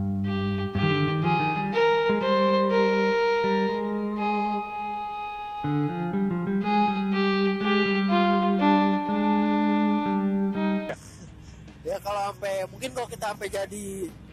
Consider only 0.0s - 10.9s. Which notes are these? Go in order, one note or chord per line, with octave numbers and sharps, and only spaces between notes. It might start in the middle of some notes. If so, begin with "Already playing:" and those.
Already playing: G2
G4
G2 G4
D#3
D3
D#3
F3 G#4
D#3
G3
A#4
G#3
G3 C5
A#4
G3
G#3
G#4
G#4
D3
F3
G3
F3
G3
G#3 G#4
G3
G4
G#3 G4
G3
F4
D4
G#3 D4
G3
G3 D#4